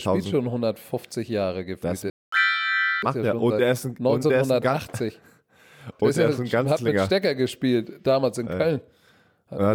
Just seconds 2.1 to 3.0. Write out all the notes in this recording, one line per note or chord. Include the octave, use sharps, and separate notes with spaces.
E6 F6 G6 A6 B6 D7